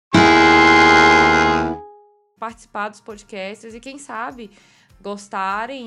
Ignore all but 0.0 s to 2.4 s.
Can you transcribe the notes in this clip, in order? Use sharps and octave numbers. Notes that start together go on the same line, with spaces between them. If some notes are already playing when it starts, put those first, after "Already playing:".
D#2 B3 E4 G#4 C6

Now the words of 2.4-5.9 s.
participar dos podcasters e, quem sabe, gostarem